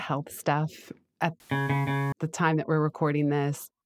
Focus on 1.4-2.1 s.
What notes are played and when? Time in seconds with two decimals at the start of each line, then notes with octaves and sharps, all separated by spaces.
1.51 C#3
1.69 C#3
1.87 C#3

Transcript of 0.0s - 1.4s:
health stuff at